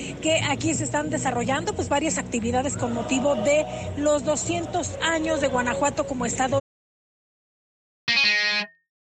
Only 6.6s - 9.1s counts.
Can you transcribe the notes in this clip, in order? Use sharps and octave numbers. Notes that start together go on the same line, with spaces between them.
A#3
C#4
G#3